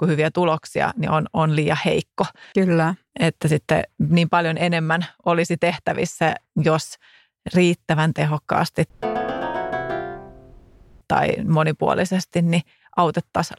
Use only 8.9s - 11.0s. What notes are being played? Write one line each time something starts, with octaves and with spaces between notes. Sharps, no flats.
F3 A3 B3
A2 B3 C#4
C4 D4
F3 C#4 D#4
E3 E4 F#4
C3 E4 F#4
G3 F4 G4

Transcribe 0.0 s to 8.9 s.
kuin hyviä tuloksia, niin on, on liian heikko. Kyllä. Että sitten niin paljon enemmän olisi tehtävissä, jos riittävän tehokkaasti